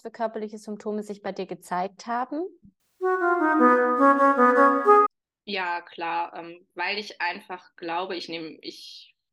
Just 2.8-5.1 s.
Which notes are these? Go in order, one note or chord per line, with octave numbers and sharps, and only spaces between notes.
F#4
F4
D#4
B3
C#4
C#4
B3
C#4
G#4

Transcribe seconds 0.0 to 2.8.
für körperliche Symptome sich bei dir gezeigt haben?